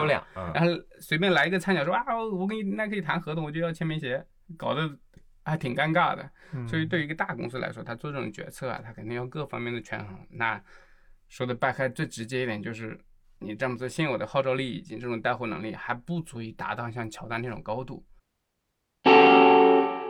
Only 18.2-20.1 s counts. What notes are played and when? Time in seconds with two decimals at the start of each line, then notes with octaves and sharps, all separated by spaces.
19.06 C#4 F#4 G4 A4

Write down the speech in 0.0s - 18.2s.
量，嗯然后随便来一个菜鸟说啊，我跟你耐克一谈合同，我就要签名鞋，搞得还挺尴尬的。嗯，所以对于一个大公司来说，他做这种决策啊，他肯定要各方面的权衡。那说的掰开最直接一点，就是你詹姆斯现有的号召力以及这种带货能力还不足以达到像乔丹这种高度。